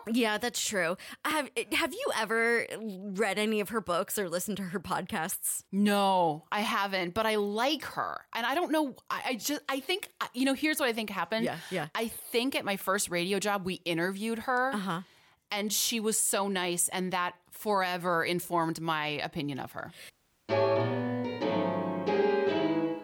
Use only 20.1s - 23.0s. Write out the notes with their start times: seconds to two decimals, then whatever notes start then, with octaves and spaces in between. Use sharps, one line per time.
20.49 A2 A3 G4 C#5 G#5
20.76 A#2 B3
21.24 A#4
21.41 G#2 D#3 F3 F#3 A3 C#4
22.06 G3 G#3 A#3 C#4 G4 G#4
22.47 D#3 G#3 E4 B4 E5